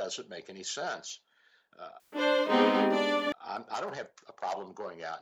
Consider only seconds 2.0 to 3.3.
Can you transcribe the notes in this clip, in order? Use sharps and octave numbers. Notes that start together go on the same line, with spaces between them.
D4 C5
G#3 B3 C4 D#4 G4 G#4
D4 D5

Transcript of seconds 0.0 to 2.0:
doesn't make any sense. Uh,